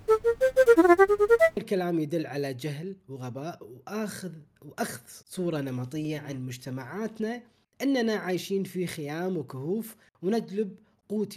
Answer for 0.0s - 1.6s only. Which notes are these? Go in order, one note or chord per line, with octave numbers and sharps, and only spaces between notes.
A4
A#4
C5
C5
A#4
E4
F#4
F4
G4
G#4
G#4
A#4
E5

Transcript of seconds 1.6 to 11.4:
الكلام يدل على جهل وغباء واخذ وأخذ صورة نمطية عن مجتمعاتنا إننا عايشين في خيام وكهوف ونجلب قوت